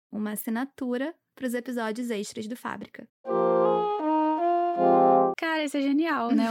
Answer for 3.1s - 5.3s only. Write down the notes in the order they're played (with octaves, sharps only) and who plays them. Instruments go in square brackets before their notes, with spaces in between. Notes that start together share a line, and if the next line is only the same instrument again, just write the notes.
[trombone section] F3 A#3 F4 C5 [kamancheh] G4
[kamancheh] G#4
D#4
F4
[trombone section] F3 G#3 C4 G4 [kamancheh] F4